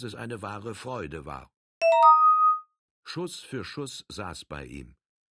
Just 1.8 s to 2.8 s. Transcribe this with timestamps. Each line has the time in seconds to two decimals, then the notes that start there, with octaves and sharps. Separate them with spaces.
1.82 E5
1.92 A#5
2.03 D#6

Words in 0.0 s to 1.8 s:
es eine wahre Freude war.